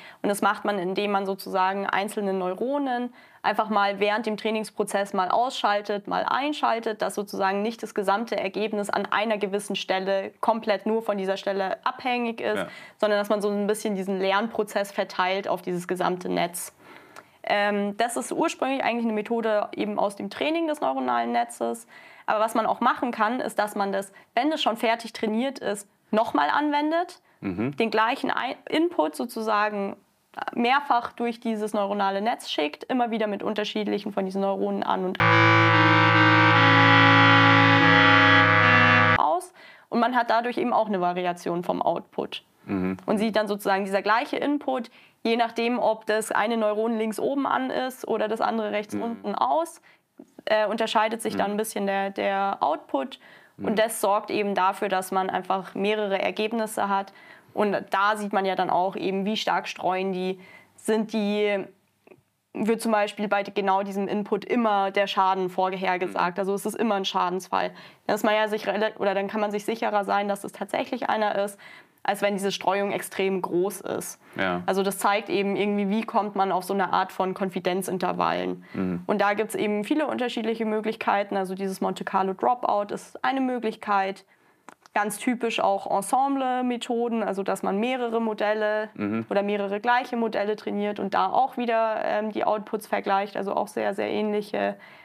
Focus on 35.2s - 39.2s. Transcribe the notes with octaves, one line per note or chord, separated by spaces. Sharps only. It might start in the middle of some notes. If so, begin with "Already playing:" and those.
Already playing: A2 E3
E4
D#4
D#4
C#4
G#2 E3
B3